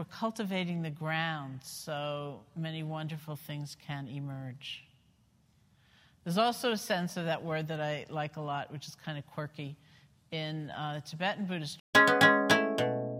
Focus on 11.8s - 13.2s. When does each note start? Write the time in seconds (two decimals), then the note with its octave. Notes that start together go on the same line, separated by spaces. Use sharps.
11.95 G#3 C#4
12.07 B3
12.21 G#3 C#4
12.50 A3 E4
12.78 B2